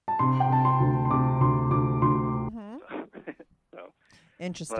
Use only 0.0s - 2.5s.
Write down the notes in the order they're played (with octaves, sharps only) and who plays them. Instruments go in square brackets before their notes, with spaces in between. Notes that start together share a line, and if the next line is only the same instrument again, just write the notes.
[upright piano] A5
C3 C6
G5
C3 A5
C6
D2
C6
C3 D6
D2 C6
D2 D6
D2 C6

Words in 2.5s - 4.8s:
Mm-hmm. So, so Interesting.